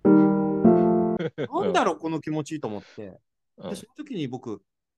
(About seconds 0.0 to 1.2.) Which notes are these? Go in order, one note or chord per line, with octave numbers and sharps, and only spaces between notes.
D#3 G3
F3 A3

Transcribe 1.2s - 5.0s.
なんだろう、この気持ちいいと思って、うんで、その時に僕、